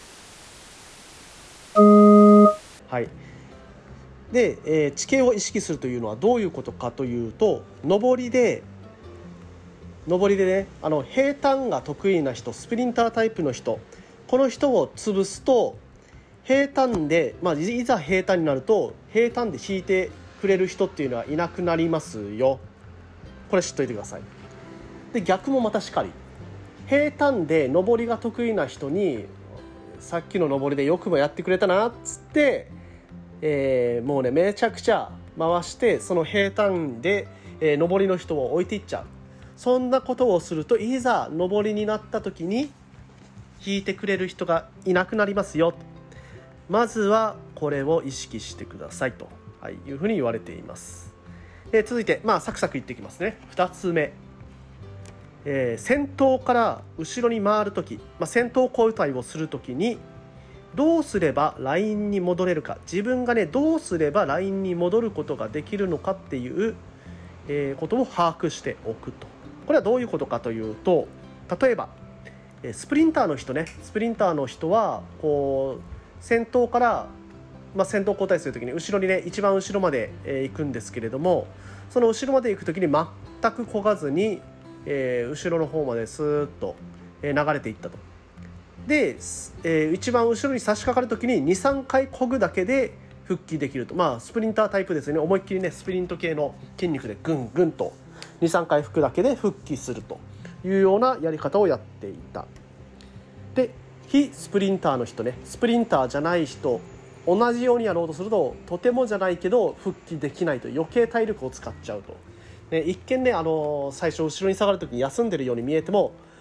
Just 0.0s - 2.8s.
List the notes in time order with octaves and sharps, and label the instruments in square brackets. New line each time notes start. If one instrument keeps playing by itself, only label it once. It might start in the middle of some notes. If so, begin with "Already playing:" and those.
[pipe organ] G#3 G#4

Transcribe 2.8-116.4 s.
はい。で、えー、地形を意識するというのはどういうことかというと上りで上りでねあの平坦が得意な人スプリンタータイプの人この人を潰すと平坦で、まあ、いざ平坦になると平坦で引いてくれる人っていうのはいなくなりますよ。これ知っといてください。で逆もまたしかり。平坦で上りが得意な人にさっきの上りでよくもやってくれたなっつって、えー、もうねめちゃくちゃ回してその平坦で、えー、上りの人を置いていっちゃう。そんなことをするといざ上りになった時に引いてくれる人がいなくなりますよ。まずはこれを意識してくださいと、はい、いうふうに言われています、えー、続いてまあサクサクいってきますね。2つ目。えー、先頭から後ろに回る時、まあ、先頭交代をする時にどうすればラインに戻れるか。自分がねどうすればラインに戻ることができるのかっていう、えー、ことを把握しておくと。これはどういうことかというと例えばスプリンターの人ね。スプリンターの人はこう先頭から、まあ、先頭交代する時に後ろにね一番後ろまで、行くんですけれどもその後ろまで行く時に全く漕がずにえー、後ろの方までスーッと流れていったと。で、えー、一番後ろに差し掛かる時に23回こぐだけで 復帰できると。まあスプリンタータイプですね。思いっきりねスプリント系の筋肉でぐんぐんと 23回吹くだけで復帰すると いうようなやり方をやっていた。で非スプリンターの人ね。スプリンターじゃない人同じようにやろうとするととてもじゃないけど復帰できないと余計体力を使っちゃうと。ね、一見ね、あの最初後ろに下がる時に休んでるように見えても